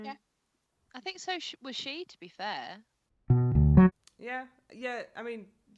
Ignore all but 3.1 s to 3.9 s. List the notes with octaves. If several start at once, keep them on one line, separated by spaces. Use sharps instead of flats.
B2
D2
F#3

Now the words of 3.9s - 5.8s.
Yeah, yeah. I mean,